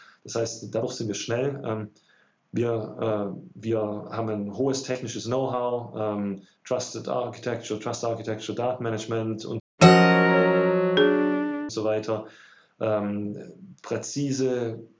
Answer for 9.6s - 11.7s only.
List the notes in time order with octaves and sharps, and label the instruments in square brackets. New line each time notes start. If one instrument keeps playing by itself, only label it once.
[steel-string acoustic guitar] F3 D#5 F#5 [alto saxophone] F#3 [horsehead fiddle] C#4 A#4 [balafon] F#4
[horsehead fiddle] D4 [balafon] G#4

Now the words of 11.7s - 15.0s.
so weiter, ähm, präzise